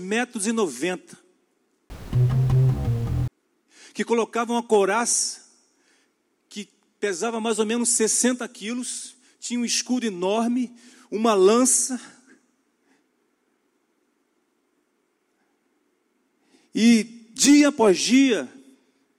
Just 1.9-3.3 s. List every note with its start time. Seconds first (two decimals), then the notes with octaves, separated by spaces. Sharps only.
2.13 B2
2.30 C3 A#3
2.50 C3 C4
2.69 C#2
2.85 A#2
3.07 E1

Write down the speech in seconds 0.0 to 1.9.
metros e 90